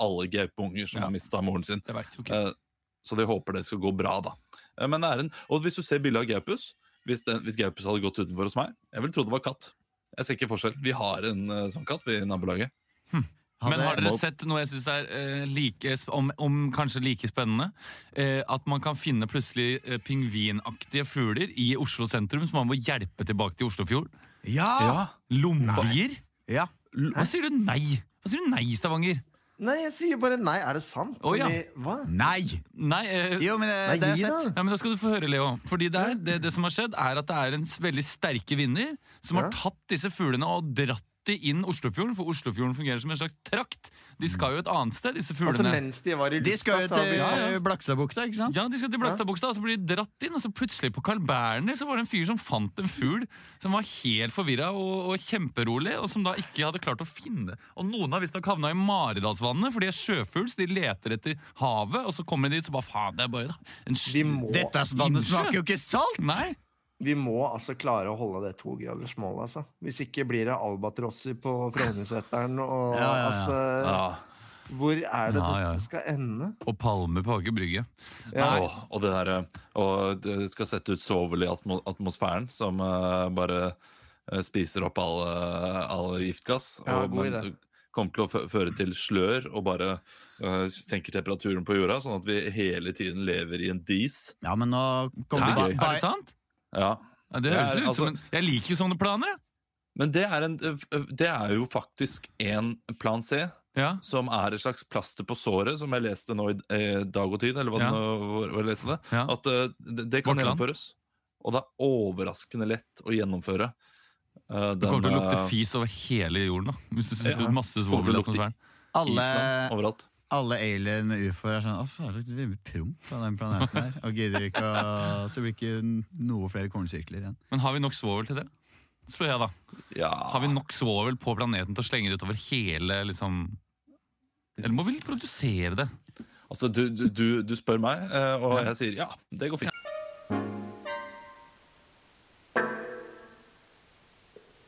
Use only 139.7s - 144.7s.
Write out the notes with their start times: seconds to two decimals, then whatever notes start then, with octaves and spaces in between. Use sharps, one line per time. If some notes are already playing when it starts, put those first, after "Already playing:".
139.71 F6 C#7
139.85 D5 D#5
140.30 G#2 G#3 A#3 C#4 F4 F#4
140.85 D5 A#5 C6 G6 B6
142.56 B2 E3 A3 A#3